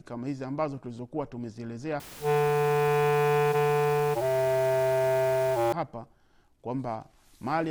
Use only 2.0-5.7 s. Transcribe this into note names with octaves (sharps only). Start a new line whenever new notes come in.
D3
D3
A#2
C3
A#2